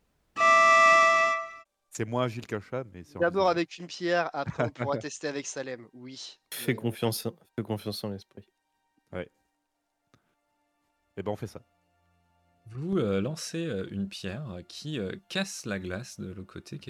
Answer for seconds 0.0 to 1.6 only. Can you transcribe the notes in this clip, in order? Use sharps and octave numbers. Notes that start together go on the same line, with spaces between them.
E5 D6